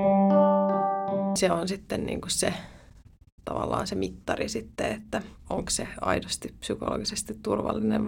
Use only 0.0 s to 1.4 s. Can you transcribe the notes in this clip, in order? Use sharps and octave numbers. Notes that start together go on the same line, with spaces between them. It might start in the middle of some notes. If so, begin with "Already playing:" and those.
Already playing: G3
D4
G4
G3